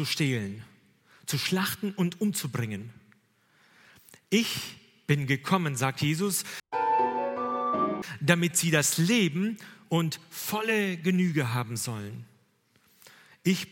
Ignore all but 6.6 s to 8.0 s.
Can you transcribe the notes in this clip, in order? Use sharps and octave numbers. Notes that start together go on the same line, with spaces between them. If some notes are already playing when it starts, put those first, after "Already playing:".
A#4 B4 G5 A5
B3 G4
C#5
B3 D6
F#3 G#3 D#4